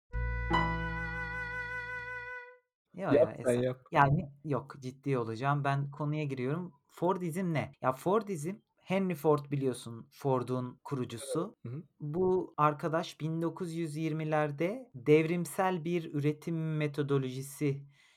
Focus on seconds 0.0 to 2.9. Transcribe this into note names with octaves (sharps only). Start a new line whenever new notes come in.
A#1 B4
E3 B5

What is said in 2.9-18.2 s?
Yok yap, ya, sen yap. Yani yok ciddi olacağım. Ben konuya giriyorum. Fordizm ne? Ya Fordizm Henry Ford biliyorsun Ford'un kurucusu. Hı hı. Bu arkadaş 1920'lerde devrimsel bir üretim metodolojisi